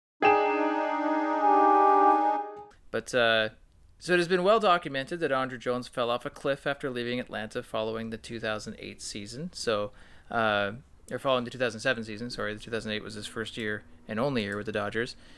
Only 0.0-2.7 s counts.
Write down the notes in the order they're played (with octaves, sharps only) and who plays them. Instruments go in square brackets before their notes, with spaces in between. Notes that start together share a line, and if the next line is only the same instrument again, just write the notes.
[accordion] D4 D#4 [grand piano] G#4 G5 E7
[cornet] G4 [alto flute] G#5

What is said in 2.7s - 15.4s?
But uh, so it has been well documented that Andruw Jones fell off a cliff after leaving Atlanta following the 2008 season. So, uh, or following the 2007 season. Sorry, the 2008 was his first year and only year with the Dodgers.